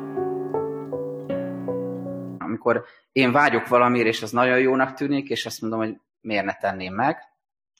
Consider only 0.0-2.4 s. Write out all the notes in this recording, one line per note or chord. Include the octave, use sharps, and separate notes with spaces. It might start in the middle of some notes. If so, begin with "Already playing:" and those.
Already playing: D3 A3 C#4 G4
F#4
A4
B4
B2 F#3 C#4 C#5
B4
C#5